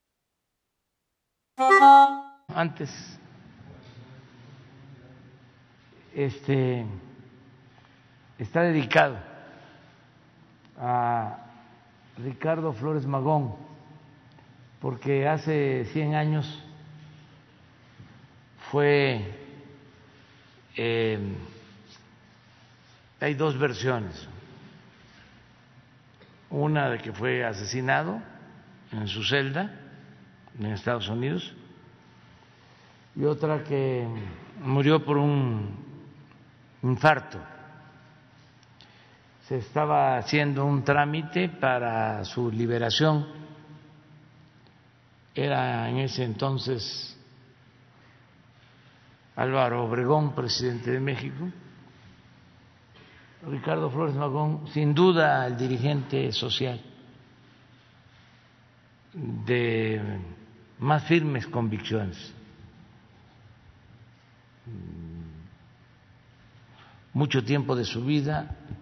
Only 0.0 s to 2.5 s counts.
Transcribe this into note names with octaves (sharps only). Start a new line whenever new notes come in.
C4
G4
C#4